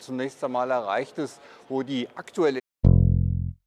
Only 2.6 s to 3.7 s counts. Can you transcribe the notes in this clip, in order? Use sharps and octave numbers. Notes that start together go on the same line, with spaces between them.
F1